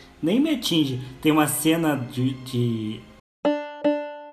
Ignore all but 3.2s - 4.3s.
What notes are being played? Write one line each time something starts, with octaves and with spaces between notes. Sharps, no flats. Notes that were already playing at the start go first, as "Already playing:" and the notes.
D4
D4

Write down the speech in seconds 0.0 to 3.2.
Nem me atinge. Tem uma cena de, de